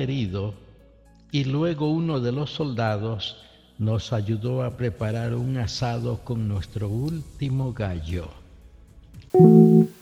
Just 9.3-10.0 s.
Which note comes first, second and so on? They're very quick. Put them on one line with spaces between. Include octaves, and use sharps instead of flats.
F#4 E3 A3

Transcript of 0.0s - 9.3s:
herido y luego uno de los soldados nos ayudó a preparar un asado con nuestro último gallo.